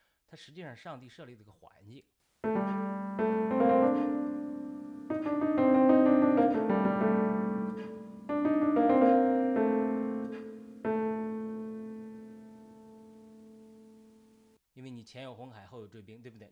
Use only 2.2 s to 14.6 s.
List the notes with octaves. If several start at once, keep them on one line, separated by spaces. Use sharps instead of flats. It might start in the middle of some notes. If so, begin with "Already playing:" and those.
A3
G3
A3
C4
A#3
C4
D4
D#4
D4
D#4
C4
C4
D#4
D4
D4
A#3
A3
G3
G3
A3
D4
D#4
D4
A#3
C4
A#3
A3
A3